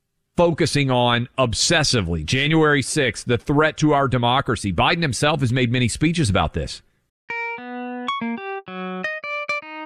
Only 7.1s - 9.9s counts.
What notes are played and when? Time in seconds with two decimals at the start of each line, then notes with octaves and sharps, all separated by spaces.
7.30 A#4
7.58 B3
8.08 C#6
8.21 A#3
8.38 G4
8.68 F#3
9.04 D#5
9.24 D5
9.49 D5
9.62 D#4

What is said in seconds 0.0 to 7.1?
focusing on obsessively January 6th, the threat to our democracy? Biden himself has made many speeches about this.